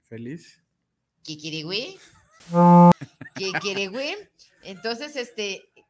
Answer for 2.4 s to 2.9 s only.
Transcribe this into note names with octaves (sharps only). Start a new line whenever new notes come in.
F3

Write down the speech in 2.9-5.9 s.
Kikirigüe. Entonces, este,